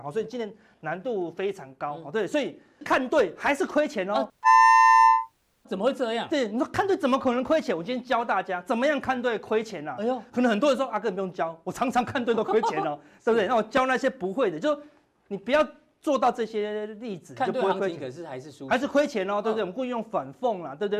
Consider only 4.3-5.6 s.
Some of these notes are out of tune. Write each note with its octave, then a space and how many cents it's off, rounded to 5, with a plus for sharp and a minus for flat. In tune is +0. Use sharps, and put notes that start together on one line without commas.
A5 +40 C6 -45